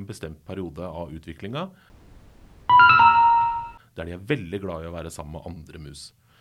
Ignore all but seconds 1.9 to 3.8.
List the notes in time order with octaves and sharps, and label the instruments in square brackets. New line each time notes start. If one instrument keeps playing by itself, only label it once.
[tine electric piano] B5
F6
E6
A#5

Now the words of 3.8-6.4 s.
der de er veldig glad i å være sammen med andre mus.